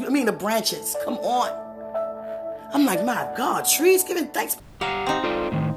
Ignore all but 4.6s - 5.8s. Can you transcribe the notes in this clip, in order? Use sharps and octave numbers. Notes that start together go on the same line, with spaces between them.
G4 F5 F#5 A#5
C4 D#4
F4 A4 D5
A2 D#3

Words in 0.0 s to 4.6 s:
I mean the branches. Come on. I'm like, my God, trees giving thanks.